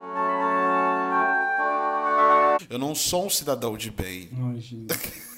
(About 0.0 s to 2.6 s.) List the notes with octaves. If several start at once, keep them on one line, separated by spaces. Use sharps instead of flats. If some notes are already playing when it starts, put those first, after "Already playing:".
Already playing: F#3 A3 C#4
A5
B5
A5
G5
A3 D4 F#4
F#5
E5
F#5
A5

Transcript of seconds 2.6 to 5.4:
Eu não sou um cidadão de bem. Ai, gente.